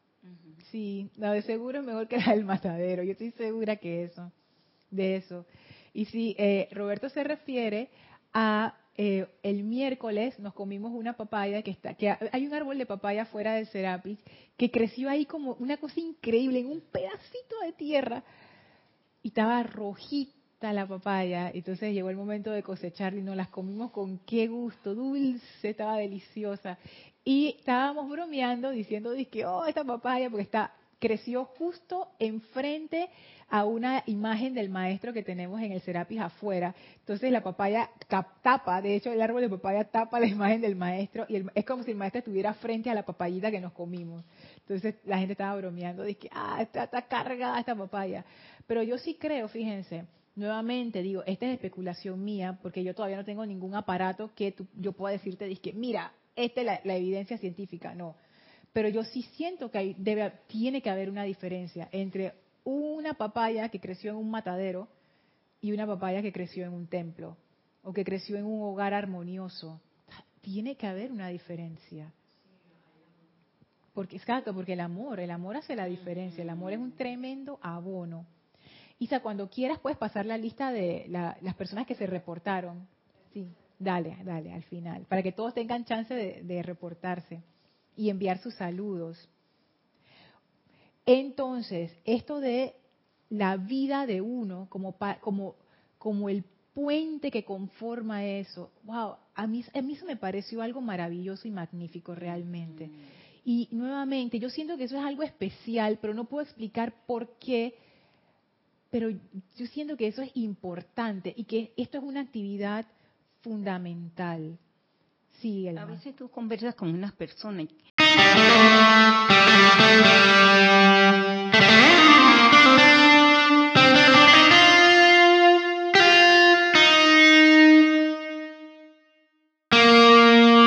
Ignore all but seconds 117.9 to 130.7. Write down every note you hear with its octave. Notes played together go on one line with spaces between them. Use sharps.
D#4
G3
A3
A#3
A3
G3
A3
G3
A3
G3
A3
G3
A3
F4
D#4
D4
C4
A#3
D4
C4
D4
C4
D4
C4
D4
D4
D#4
F4
G4
F4
D#4
A#3